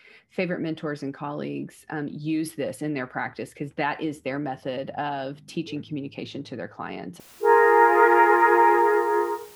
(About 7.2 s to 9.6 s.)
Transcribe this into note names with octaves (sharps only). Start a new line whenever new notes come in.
F4 G#4 A#4